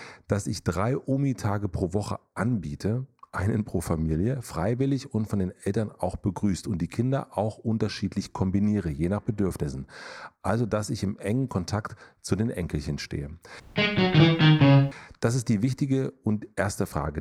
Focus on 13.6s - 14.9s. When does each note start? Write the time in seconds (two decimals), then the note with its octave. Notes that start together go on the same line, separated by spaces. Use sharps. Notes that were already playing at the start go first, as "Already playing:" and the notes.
13.78 G#3
13.98 F#3
14.14 D#3
14.20 E3
14.41 D#3
14.61 C#3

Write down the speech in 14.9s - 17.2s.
Das ist die wichtige und erste Frage.